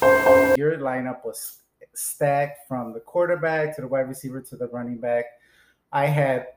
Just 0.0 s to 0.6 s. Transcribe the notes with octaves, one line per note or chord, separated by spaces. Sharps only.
C5
C5